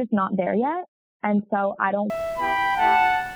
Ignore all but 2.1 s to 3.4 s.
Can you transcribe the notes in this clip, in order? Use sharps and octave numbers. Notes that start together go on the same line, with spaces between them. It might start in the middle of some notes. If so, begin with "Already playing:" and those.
Already playing: E5
B3 E4 G4 G5 B5
A3 E4 G4 F#5 A5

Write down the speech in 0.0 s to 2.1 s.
just not there yet. And so I don't